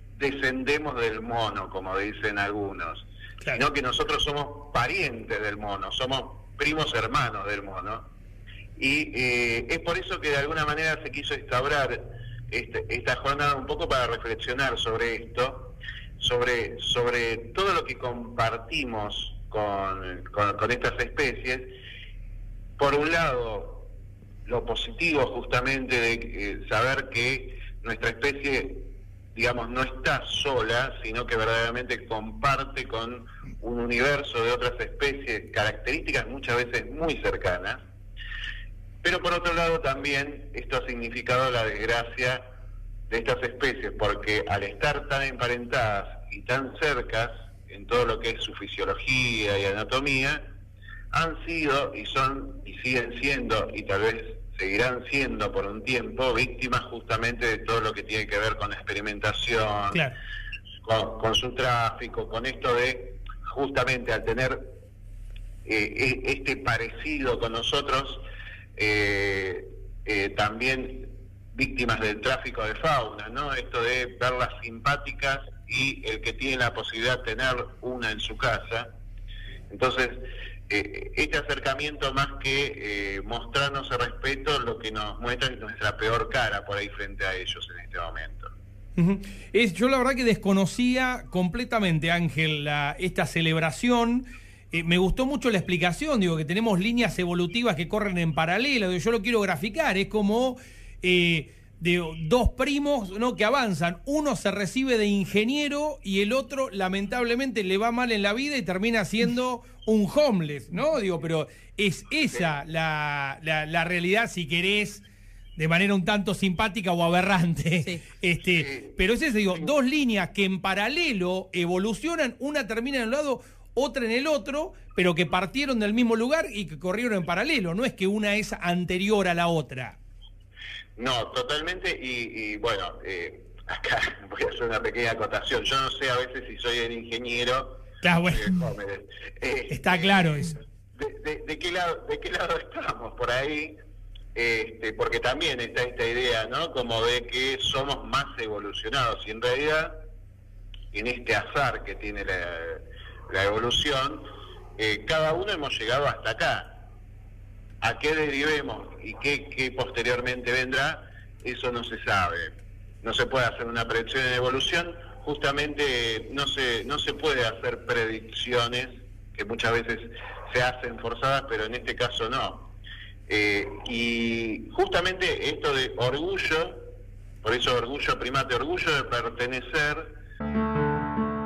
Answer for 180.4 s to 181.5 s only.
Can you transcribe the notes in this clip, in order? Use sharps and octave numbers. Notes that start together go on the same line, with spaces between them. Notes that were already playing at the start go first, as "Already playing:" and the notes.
Already playing: D2
A3
D3
D3
A3